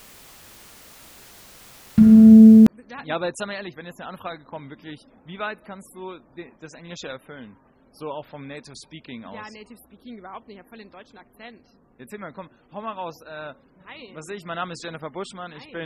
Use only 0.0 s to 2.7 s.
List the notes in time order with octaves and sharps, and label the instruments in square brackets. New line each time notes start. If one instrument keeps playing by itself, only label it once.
[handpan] A3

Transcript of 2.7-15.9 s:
Wir Ja, aber jetzt sag mal ehrlich, wenn jetzt eine Anfrage kommt, wirklich, wie weit kannst du das Englische erfüllen? So auch vom Native Speaking aus. ja, Native Speaking überhaupt nicht. Ich habe voll den deutschen Akzent. Erzähl mal, komm, hau mal raus. Äh, Nein. was sehe ich? Mein Name ist Jennifer Buschmann. Ich Nein.